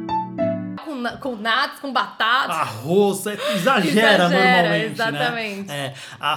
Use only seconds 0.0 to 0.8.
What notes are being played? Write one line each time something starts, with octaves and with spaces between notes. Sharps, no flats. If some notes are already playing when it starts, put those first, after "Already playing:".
Already playing: B2 F#3 A3 E4
A5
A2 F#3 B3 D4 E5